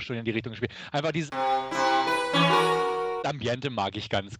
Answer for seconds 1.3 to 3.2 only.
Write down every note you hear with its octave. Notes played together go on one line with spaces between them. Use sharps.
C3
C3 E4
B4
E3 C#4
F#4 A#4